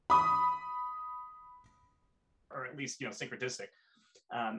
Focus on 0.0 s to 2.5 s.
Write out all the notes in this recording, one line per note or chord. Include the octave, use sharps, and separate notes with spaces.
B5 D#6